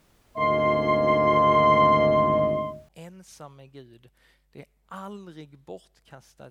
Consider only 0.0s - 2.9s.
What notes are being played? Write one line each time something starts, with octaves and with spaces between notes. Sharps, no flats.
G#1 D2 A#3 C#4 D#5 C6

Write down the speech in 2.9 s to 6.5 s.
ensam med Gud, det är aldrig bortkastad